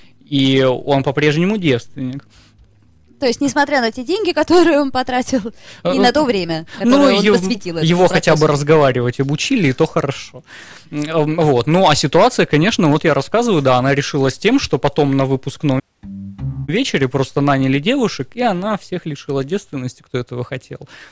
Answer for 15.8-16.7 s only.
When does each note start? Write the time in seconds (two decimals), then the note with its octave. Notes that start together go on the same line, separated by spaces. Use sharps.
16.03 G2
16.38 C#2 C3